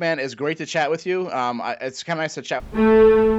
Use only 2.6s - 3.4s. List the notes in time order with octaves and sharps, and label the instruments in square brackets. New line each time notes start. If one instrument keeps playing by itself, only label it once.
[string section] A3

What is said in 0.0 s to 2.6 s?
man. It's great to chat with you. Um, I, it's kind of nice to chat